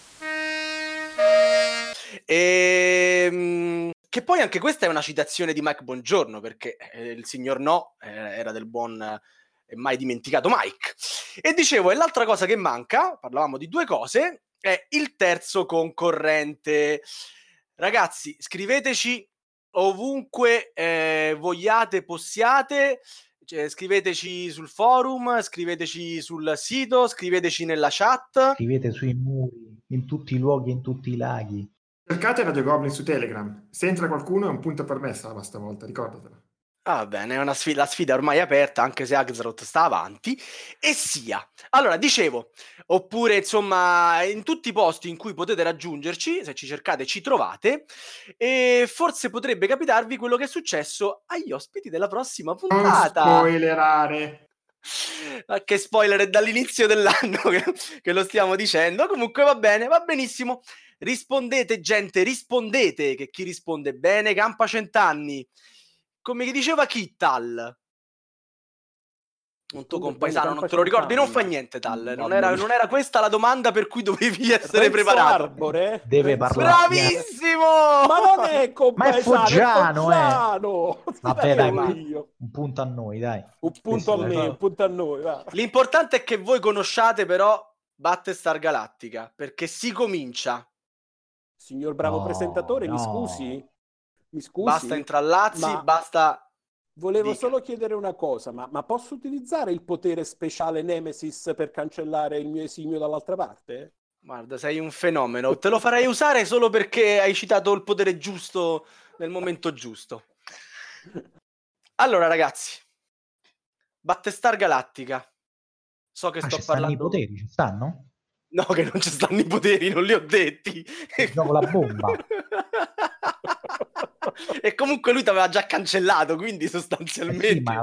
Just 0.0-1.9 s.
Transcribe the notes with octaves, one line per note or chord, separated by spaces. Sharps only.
D#4
A#3 D#5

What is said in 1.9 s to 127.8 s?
Ehm, che poi anche questa è una citazione di Mike Bongiorno, perché eh, il signor No eh, era del buon eh, e mai dimenticato Mike. E dicevo, e l'altra cosa che manca, parlavamo di due cose, è il terzo concorrente. Ragazzi, scriveteci ovunque eh, vogliate, possiate. Cioè, scriveteci sul forum, scriveteci sul sito, scriveteci nella chat. Scrivete sui muri, in tutti i luoghi, in tutti i laghi. Cercate Radio Goblin su Telegram. Se entra qualcuno è un punto per me, Sava, stavolta, ricordatelo. Ah, va bene, è una sfida, la sfida è ormai aperta, anche se Axaroth sta avanti. E sia. Allora, dicevo, oppure insomma, in tutti i posti in cui potete raggiungerci, se ci cercate ci trovate, e forse potrebbe capitarvi quello che è successo agli ospiti della prossima Non puntata. spoilerare. Ma che spoiler è dall'inizio dell'anno che, che lo stiamo dicendo. Comunque va bene, va benissimo. Rispondete, gente, rispondete, che chi risponde bene campa cent'anni. Come che diceva Kittal. Un tuo compaesano, non te lo ricordi? Non fa niente, Tal. Non era, non era questa la domanda per cui dovevi essere Renzo preparato. Arbore? Deve parlare. Bravissimo! Ma non è compaesano, Foggiano, è eh. Vabbè, dai, ma-. Un punto a noi, dai. Un punto Questo a è- me, un punto a noi, va. L'importante è che voi conosciate però Battestar Galactica, perché si comincia. Signor bravo No, presentatore, mi no. scusi? Mi scusi? Basta intrallazzi, Ma- basta... Volevo Dica. solo chiedere una cosa, ma, ma posso utilizzare il potere speciale Nemesis per cancellare il mio esimio dall'altra parte? Guarda, sei un fenomeno. Te lo farei usare solo perché hai citato il potere giusto nel momento giusto. Allora, ragazzi, Battestar Galactica. So che Ah, sto ci stanno i parlando. poteri, ci stanno? No, che non ci stanno i poteri, non li ho detti. Gioco la bomba. e comunque lui ti aveva già cancellato, quindi Eh sostanzialmente. sì, ma